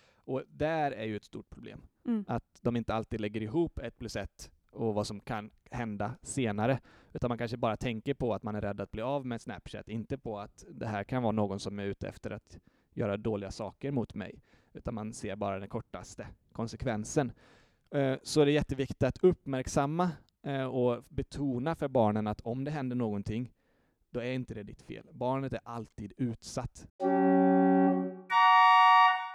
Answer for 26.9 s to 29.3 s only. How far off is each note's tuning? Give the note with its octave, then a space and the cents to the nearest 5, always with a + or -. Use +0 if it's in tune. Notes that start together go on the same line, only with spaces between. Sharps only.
F#3 +0 C#4 +0 G4 -25
F#5 +0 A#5 +0 D6 -40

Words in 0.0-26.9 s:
Och där är ju ett stort problem. Mm. Att de inte alltid lägger ihop ett plus ett och vad som kan hända senare. Utan man kanske bara tänker på att man är rädd att bli av med Snapchat, inte på att det här kan vara någon som är ute efter att göra dåliga saker mot mig. Utan man ser bara den kortaste konsekvensen. Eh, så det är jätteviktigt att uppmärksamma eh, och betona för barnen att om det händer någonting, då är inte det ditt fel. Barnet är alltid utsatt.